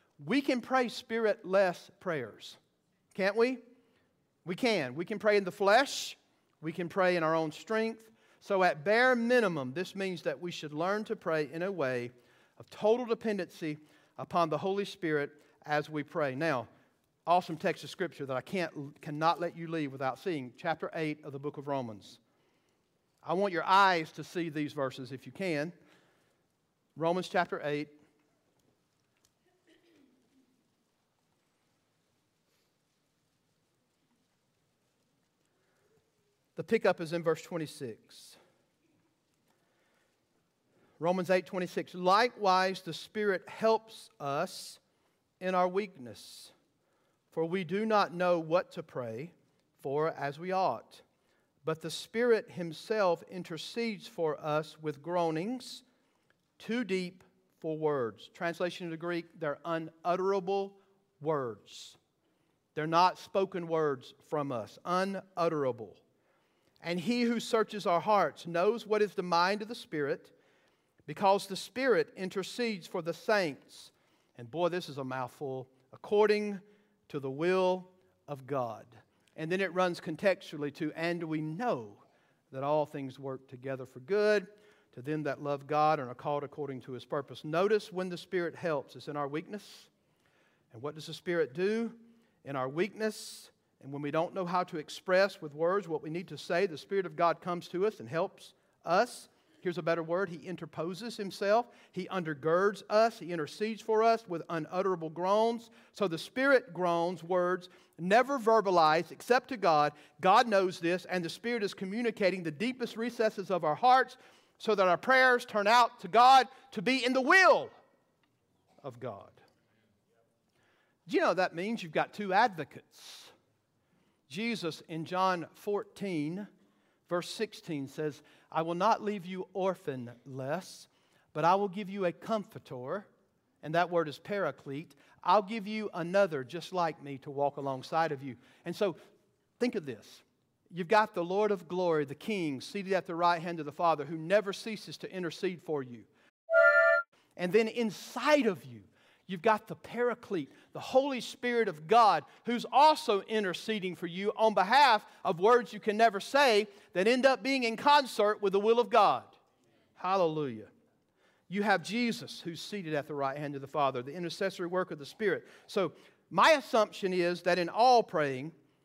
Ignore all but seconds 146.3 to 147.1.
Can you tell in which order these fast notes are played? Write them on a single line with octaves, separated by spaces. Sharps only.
E5 D5 F6